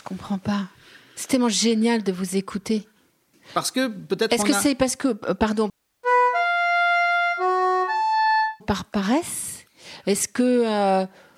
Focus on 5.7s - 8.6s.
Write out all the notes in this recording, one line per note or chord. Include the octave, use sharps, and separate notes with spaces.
B4
F5
F#4
A5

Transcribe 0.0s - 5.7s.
comprends pas. C'est tellement génial de vous écouter. Parce que peut-être. Est-ce que c'est parce que, euh, pardon,